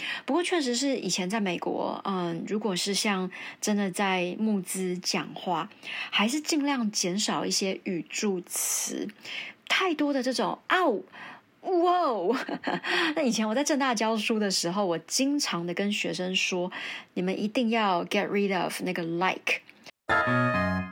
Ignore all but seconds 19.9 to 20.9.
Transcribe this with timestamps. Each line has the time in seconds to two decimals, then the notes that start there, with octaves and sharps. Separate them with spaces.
20.10 E4 A4 D#5 F5 F6 G#6 A6
20.27 B2 C#5
20.54 F#2 G#5 C6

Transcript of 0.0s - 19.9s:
不过确实是以前在美国，嗯，如果是像真的在募资讲话，还是尽量减少一。些语助词太多的这种哦哇！那以前我在正大教书的时候，我经常的跟学生说，你们一定要 get rid of 那个 like。